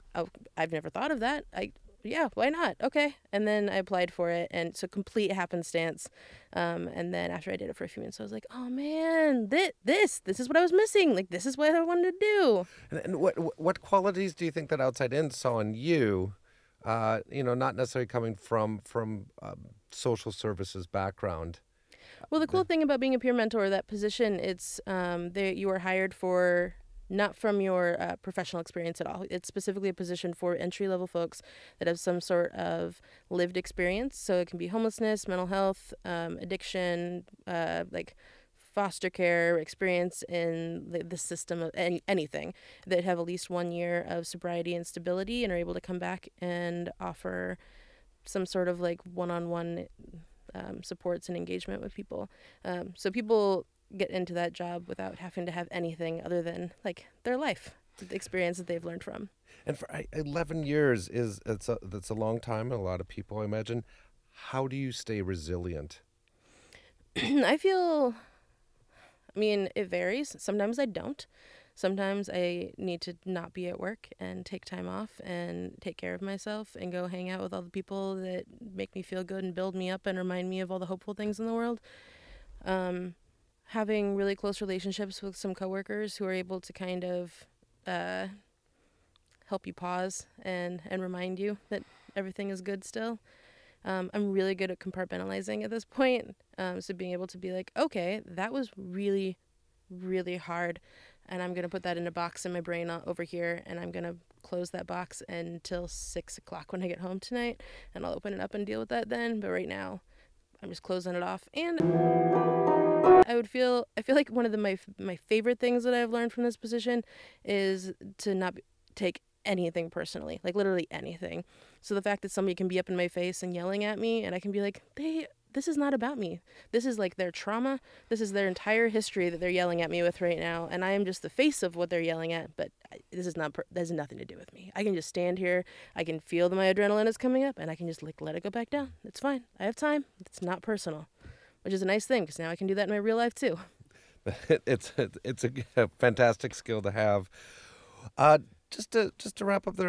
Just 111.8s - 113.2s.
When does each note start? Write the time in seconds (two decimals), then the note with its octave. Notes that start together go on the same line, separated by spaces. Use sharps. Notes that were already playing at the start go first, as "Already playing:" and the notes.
Already playing: E3 F3 E4 G4
111.94 B3
112.31 E4 G4 B4
112.67 D#4
113.03 F#4 B4 E5